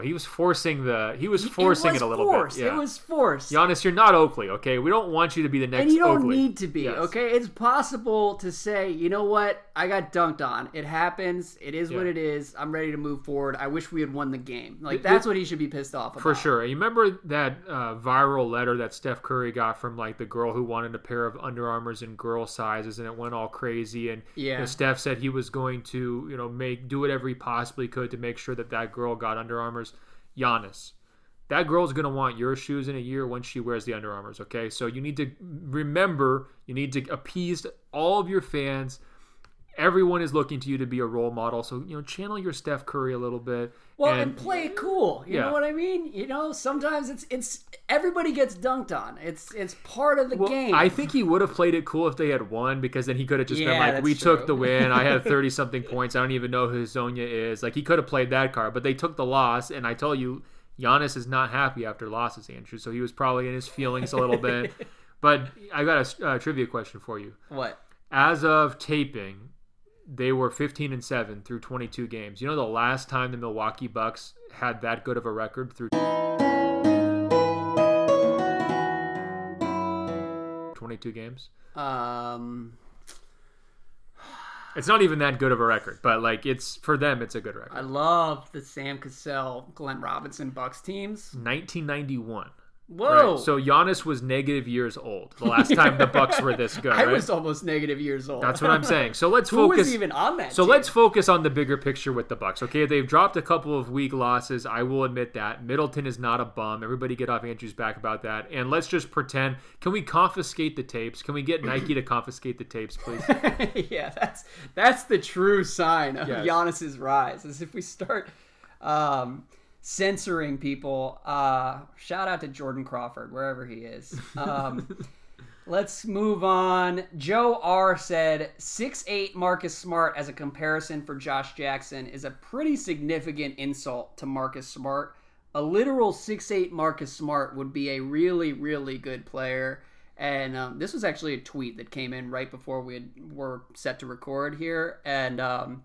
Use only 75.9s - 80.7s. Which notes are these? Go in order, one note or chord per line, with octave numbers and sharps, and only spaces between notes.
E3 D#4
E2 C#4
G#2 D#4
E3 B4
E3 D#5
C#5
D#2
F#4
E4
E3 F#4
F#2
F#2 E4
E3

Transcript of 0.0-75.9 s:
He was forcing the he was forcing it, was a little forced. bit. Yeah. It was forced. Giannis, you're not Oakley, okay? We don't want you to be the next and you don't Oakley. need to be Yes. okay it's possible to say you know what i got dunked on it happens it is what it is i'm ready to move forward i wish we had won the game like that's th- what he should be pissed off about For sure. You remember that uh, viral letter that Steph Curry got from like the girl who wanted a pair of Under Armours in girl sizes, and it went all crazy. And you Yeah. know, Steph said he was going to, you know, make do whatever he possibly could to make sure that that girl got Under Armours. Giannis, that girl's gonna want your shoes in a year when she wears the Under Armours. Okay, so you need to remember, you need to appease all of your fans. Everyone is looking to you to be a role model, so you know, channel your Steph Curry a little bit. well and, play cool you Yeah. know what i mean you know sometimes it's it's everybody gets dunked on it's it's part of the Well, game I think he would have played it cool if they had won because then he could have just been like, that's "We took the win. I had thirty something points. I don't even know who Zonia is." Like he could have played that card, but they took the loss. And I tell you, Giannis is not happy after losses, Andrew. So he was probably in his feelings a little bit. But I got a uh, trivia question for you. what As of taping, they were 15 and 7 through 22 games. You know the last time the Milwaukee Bucks had that good of a record through